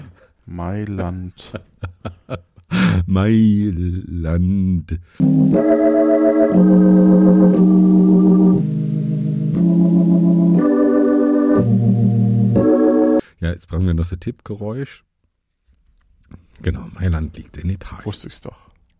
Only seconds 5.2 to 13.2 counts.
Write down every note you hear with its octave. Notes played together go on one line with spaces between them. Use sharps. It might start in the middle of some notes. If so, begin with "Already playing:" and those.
Already playing: D#3 G3 C4
A#3 D#4 G#4 C#5 E5
F#3 A#3 D#4 G#4 C5
F#3 A#3 D#4 G4
C3 D#3 G#3
F3 G#3 C#4 E4
B3 D4 G4 B4 D5
A#2 G3 A#3
B3 D#4 F#4 A4 C#5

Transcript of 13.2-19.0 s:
Ja, jetzt brauchen wir noch so Tippgeräusch. Genau, Mailand liegt in Italien. Wusste ich's doch.